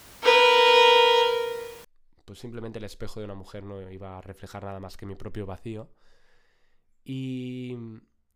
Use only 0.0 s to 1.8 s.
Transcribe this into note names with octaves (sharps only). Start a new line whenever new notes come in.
A#4 B4